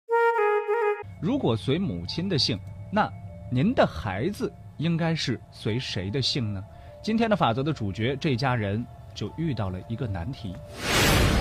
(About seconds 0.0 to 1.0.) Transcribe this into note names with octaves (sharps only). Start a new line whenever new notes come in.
A#4
A#4
G#4
G#4
A#4
G#4